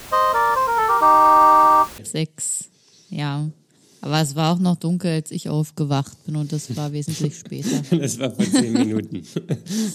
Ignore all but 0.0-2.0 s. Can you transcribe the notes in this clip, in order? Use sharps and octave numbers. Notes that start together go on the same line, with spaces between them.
C5 D#5
A#4 D5
C5
A#4
A4
G4 A#4
D#4 G4